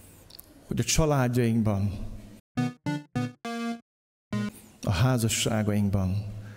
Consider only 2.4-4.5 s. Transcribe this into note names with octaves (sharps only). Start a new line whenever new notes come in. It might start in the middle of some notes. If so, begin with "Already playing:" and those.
B2 D#3 B3
D3 F3 D4
A#2 D3 B3
A#3
A#2 G#3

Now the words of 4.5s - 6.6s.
a házasságainkban,